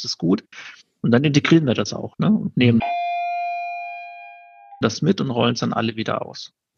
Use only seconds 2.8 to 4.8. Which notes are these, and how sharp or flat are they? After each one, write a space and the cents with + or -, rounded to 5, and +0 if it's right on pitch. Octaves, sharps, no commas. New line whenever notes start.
F5 +0 G#5 -45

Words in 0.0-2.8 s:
es gut? Und dann integrieren wir das auch, ne? Und nehmen mhm.